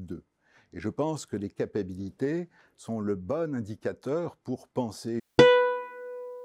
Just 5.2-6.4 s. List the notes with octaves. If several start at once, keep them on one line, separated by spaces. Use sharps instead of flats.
B4